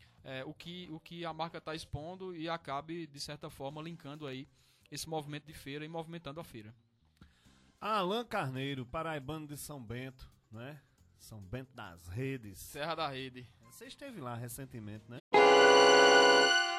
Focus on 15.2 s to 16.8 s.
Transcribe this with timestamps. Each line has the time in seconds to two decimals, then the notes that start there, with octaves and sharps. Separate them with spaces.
15.34 C2 C#4 F4 G4 G#4 B4 F#6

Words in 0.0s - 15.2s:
é, o, que, o que a marca está expondo e acabe, de certa forma, linkando aí esse movimento de feira e movimentando a feira. Alan Carneiro, paraibano de São Bento, né? São Bento das Redes. Serra da Rede. Você esteve lá recentemente, né?